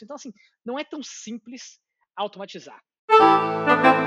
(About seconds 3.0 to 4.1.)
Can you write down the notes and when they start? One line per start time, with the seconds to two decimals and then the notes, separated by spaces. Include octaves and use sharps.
3.10 A4
3.19 A2 E3 E4 G4
3.67 B3 D4
3.84 C4 E4